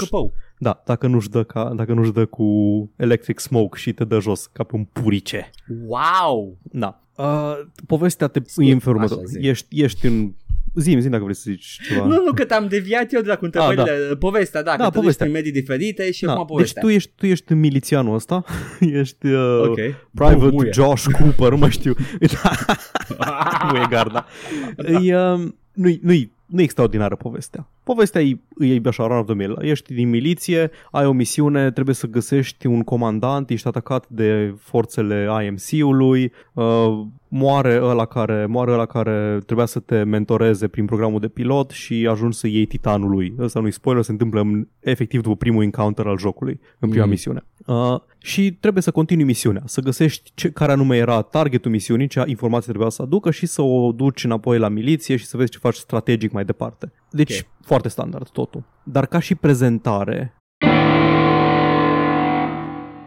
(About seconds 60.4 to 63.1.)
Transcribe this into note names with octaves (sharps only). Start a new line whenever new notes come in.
D#2 A2 B3 D4